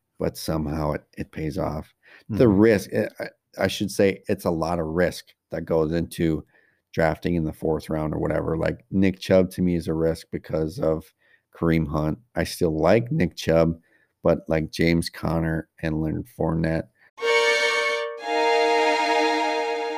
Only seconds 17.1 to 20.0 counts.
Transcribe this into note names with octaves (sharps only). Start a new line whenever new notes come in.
A#4 D5 C#6 G6 C#7
D#4 A#4 F5 G#5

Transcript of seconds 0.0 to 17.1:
but somehow it, it pays off. The Mhm. risk, eh, I, I should say, it's a lot of risk that goes into drafting in the fourth round or whatever. Like Nick Chubb to me is a risk because of Kareem Hunt. I still like Nick Chubb, but like James Conner and Leonard Fournette